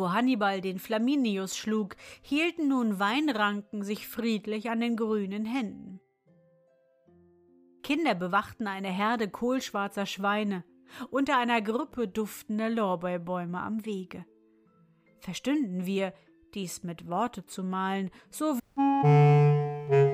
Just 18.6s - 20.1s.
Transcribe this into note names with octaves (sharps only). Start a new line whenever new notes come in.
C#4
D3
C#3